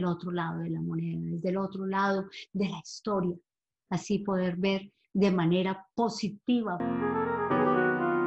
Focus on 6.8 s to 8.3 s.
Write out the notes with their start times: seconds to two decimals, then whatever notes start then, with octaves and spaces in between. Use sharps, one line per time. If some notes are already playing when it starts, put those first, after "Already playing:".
Already playing: F2 C3 F3 A#3
7.01 G#4
7.13 A4
7.26 A#4
7.38 G#4
7.50 D#3 F#3 B3 G4
7.58 G#4
7.66 G4
7.75 F#4
7.99 F4